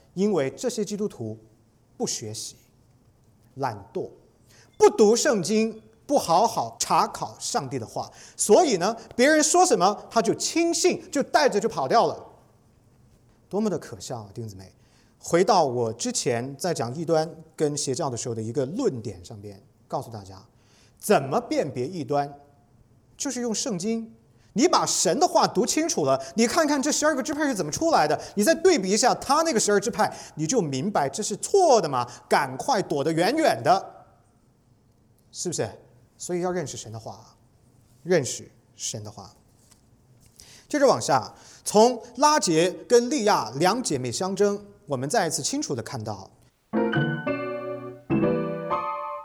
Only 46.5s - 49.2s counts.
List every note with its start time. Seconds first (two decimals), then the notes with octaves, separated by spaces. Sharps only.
46.73 A3 C4 E4 F4 A4 A#4
46.92 D3 E3 A#3 F#6 F#7
47.26 B2 C#4 D5 C7 E7
48.10 D2 C#3 E3 G#3 E4 E7
48.21 E3 G3 A#3 B4 D5
48.70 D5 A5 C6 C#6 D#6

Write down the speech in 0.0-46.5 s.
因为这些基督徒不学习、懒惰、不读圣经、不好好查考上帝的话，所以呢，别人说什么他就轻信，就带着就跑掉了，多么的可笑啊！弟兄姊妹，回到我之前在讲异端跟邪教的时候的一个论点上边，告诉大家怎么辨别异端，就是用圣经。你把神的话读清楚了，你看看这十二个支派是怎么出来的，你再对比一下他那个十二支派，你就明白这是错的嘛，赶快躲得远远的，是不是？所以要认识神的话，认识神的话。接着往下，从拉杰跟利亚两姐妹相争，我们再一次清楚的看到